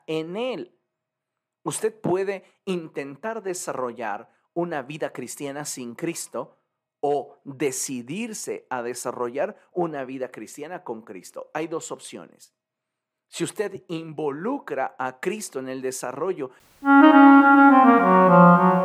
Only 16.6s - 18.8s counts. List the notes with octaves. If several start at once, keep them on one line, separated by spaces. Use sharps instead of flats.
C#4
D#4
C#4
C#4
C#4
C4
A#3
F#3
F3
F#3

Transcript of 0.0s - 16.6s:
en Él. Usted puede intentar desarrollar una vida cristiana sin Cristo, o decidirse a desarrollar una vida cristiana con Cristo. Hay dos opciones. Si usted involucra a Cristo en el desarrollo